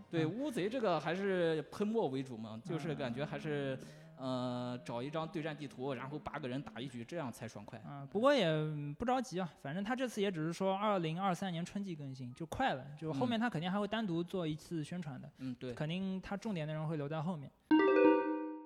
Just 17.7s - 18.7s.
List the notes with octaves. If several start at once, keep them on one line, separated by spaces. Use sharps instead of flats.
D#4
G4
C5
B4
D#4